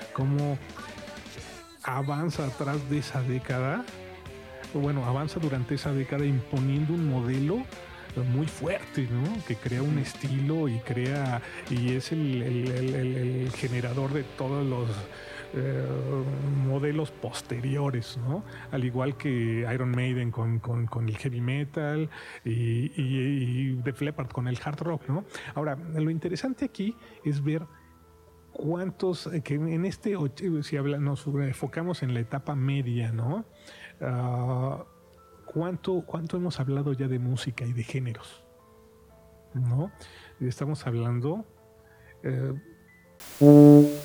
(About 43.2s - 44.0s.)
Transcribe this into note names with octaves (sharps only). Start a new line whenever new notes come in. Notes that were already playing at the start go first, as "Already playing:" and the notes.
D3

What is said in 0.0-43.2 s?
cómo avanza atrás de esa década, bueno, avanza durante esa década imponiendo un modelo muy fuerte, ¿no? Que crea un estilo y crea, y es el generador de todos los eh, modelos posteriores, ¿no? Al igual que Iron Maiden con, el heavy metal y, y, Def Leppard con el hard rock, ¿no? Ahora, lo interesante aquí es ver cuántos, eh, que en este, si nos enfocamos en la etapa media, ¿no? Ah, ¿cuánto, ¿Cuánto hemos hablado ya de música y de géneros? ¿No? Estamos hablando... Eh,